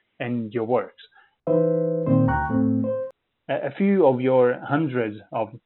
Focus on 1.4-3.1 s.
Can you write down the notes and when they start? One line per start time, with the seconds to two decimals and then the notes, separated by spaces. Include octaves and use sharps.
1.47 E3 D#4 B4 C5 E5
2.07 A#2 D#3 C4 C5
2.27 D2 G5 A#5 C#6 F#6
2.49 A2 A3 C4
2.84 C5